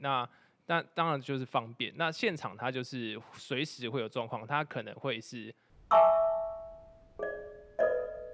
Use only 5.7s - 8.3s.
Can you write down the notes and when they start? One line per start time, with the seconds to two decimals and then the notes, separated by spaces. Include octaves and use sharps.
5.91 E5 G#5 A5 C#6 D6 E6
7.19 G#4 D5
7.79 A4 B4 D5 D#5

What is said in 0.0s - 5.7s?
那那当然就是方便。那现场它就是随时会有状况，它可能会是